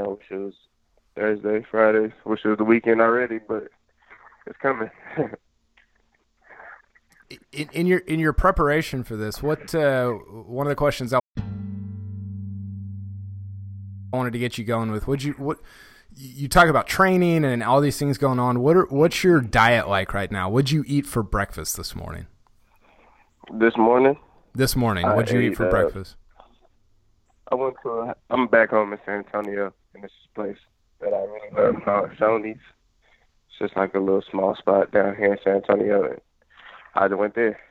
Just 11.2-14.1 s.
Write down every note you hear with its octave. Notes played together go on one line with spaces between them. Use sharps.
G2 G3 A3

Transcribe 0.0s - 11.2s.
I wish it was Thursday, Friday. I wish it was the weekend already, but it's coming. in, in, your in your preparation for this, what uh, one of the questions I